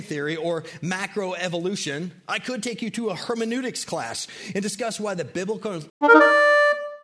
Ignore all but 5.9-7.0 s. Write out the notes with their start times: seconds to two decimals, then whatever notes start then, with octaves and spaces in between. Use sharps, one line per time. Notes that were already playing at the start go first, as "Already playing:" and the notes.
6.02 D4
6.08 A#4
6.14 D#4
6.20 D5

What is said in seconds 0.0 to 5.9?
Theory or macroevolution. I could take you to a hermeneutics class and discuss why the biblical